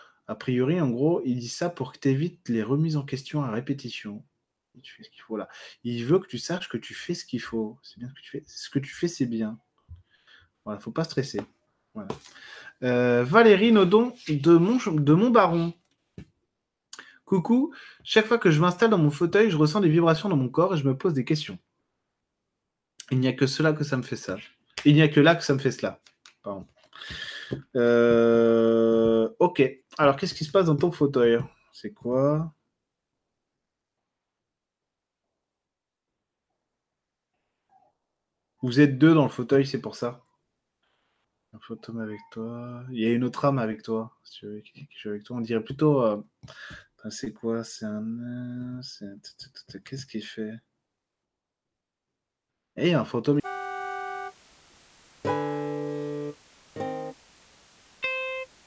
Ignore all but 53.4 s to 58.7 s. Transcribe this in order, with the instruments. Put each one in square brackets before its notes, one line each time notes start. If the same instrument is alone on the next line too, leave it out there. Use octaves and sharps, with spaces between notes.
[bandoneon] G4 F#5
[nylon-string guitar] D3 B4 G#5
D#3 C4
[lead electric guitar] C5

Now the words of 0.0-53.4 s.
A priori, en gros, il dit ça pour que tu évites les remises en question à répétition. Tu fais ce qu'il faut là. Il veut que tu saches que tu fais ce qu'il faut. C'est bien ce que tu fais. Ce que tu fais, c'est bien. Voilà, faut pas stresser. Euh, Valérie Nodon de mon, de. Coucou, chaque fois que je m'installe dans mon fauteuil, je ressens des vibrations dans mon corps et je me pose des questions. Il n'y a que cela que ça me fait ça. Il n'y a que là que ça me fait cela. Pardon. Euh, ok. Alors, qu'est-ce qui se passe dans ton fauteuil? C'est quoi? Vous êtes deux dans le fauteuil, c'est pour ça. Un fantôme avec toi. Il y a une autre âme avec toi. Si tu qui joue avec toi. On dirait plutôt. euh, enfin, c'est quoi? C'est un. euh, Qu'est-ce qu'il fait? Eh, un fantôme.